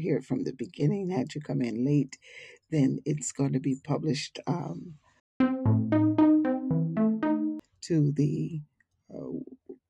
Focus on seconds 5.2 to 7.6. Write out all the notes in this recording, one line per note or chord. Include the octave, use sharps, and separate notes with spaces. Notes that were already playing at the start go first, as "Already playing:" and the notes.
C4
A2
D#4
D#4
C4
E3
A3
D#4